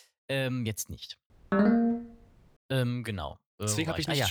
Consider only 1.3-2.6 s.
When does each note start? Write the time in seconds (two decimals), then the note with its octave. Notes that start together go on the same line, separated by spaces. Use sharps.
1.52 G3
1.59 G#3
1.65 A#3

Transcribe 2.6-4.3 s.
Ähm, genau. Äh, Deswegen habe ich war nicht Ah, ja.